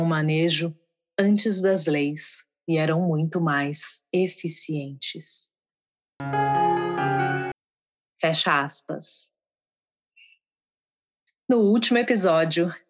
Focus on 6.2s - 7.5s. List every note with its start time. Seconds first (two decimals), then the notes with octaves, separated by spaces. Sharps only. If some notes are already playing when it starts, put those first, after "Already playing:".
Already playing: C#3
6.33 G#4
6.54 F3 G#4
6.77 G#4
6.98 C#3 G4
7.19 F#4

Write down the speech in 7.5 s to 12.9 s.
Fecha aspas. No último episódio,